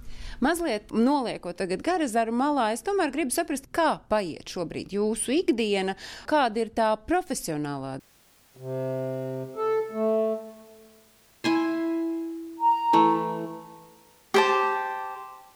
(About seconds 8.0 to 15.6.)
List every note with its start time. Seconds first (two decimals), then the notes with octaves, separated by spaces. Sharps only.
8.57 C3
9.56 A4
9.91 A3
11.44 E4 G#5 C6
12.60 A#5
12.93 E3 A3
14.34 G4 C5 A5